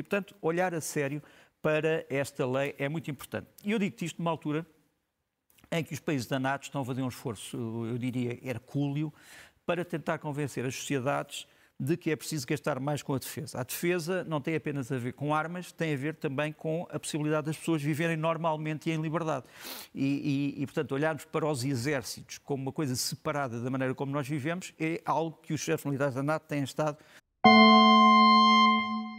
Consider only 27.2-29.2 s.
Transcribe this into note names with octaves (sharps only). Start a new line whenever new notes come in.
A3 F#5 C6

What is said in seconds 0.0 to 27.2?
E, portanto, olhar a sério para esta lei é muito importante. E eu digo-te isto numa altura em que os países da NATO estão a fazer um esforço, eu diria, hercúleo, para tentar convencer as sociedades de que é preciso gastar mais com a defesa. A defesa não tem apenas a ver com armas, tem a ver também com a possibilidade das pessoas viverem normalmente e em liberdade. E, e, e, portanto, olharmos para os exércitos como uma coisa separada da maneira como nós vivemos é algo que os chefes militares da NATO têm estado